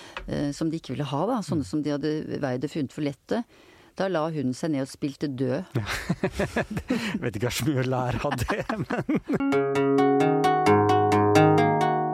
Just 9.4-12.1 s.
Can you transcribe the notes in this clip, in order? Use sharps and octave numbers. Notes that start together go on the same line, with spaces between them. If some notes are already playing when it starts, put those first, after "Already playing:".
Already playing: C#4
C#3
C#3
F#4
D#3
F#4
G#2
F#4
G#2
D#3
A#3
F#4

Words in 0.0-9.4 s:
eh, som de ikke ville ha, da. Sånne som de hadde veid og funnet for lette. Da la hunden seg ned og spilte død. Vet ikke så mye å lære av det, men